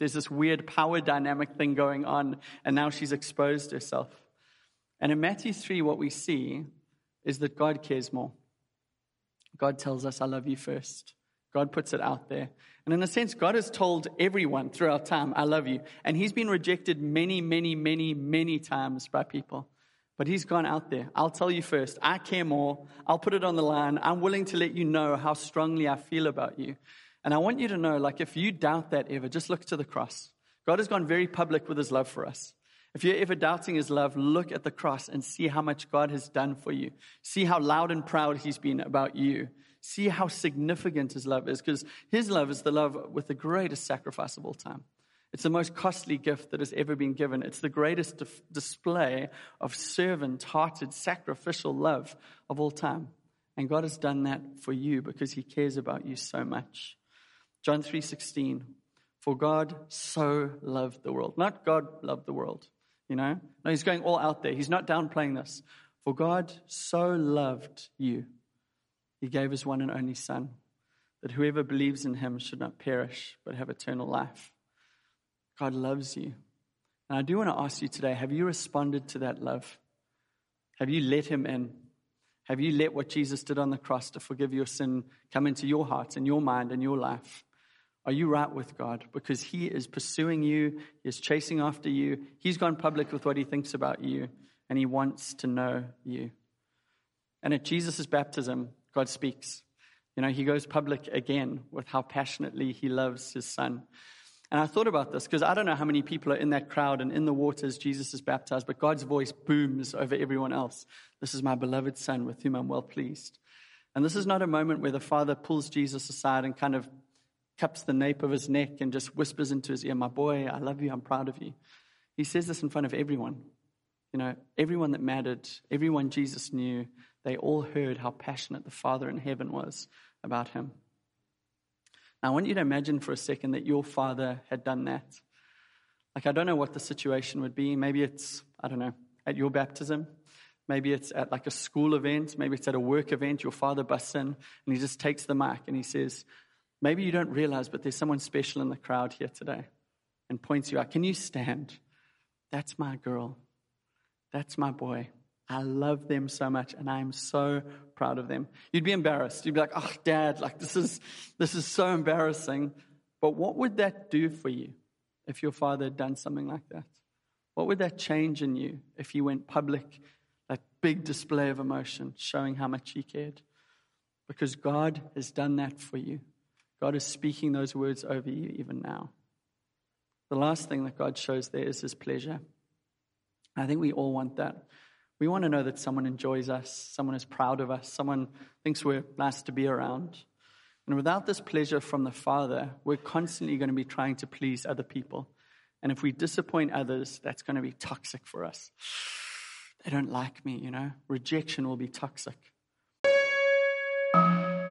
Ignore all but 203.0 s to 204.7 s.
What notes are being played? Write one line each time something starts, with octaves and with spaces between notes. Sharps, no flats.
C#5
F3